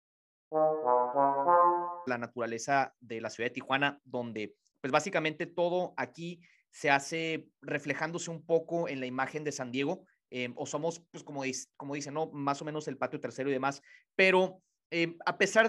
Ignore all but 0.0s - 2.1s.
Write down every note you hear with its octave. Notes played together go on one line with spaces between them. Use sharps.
D#3
B2
C#3
F3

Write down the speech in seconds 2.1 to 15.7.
la naturaleza de la ciudad de Tijuana, donde pues básicamente todo aquí se hace reflejándose un poco en la imagen de San Diego, em, o somos pues como, como dicen, ¿no? Más o menos el patio tercero y demás, pero em, a pesar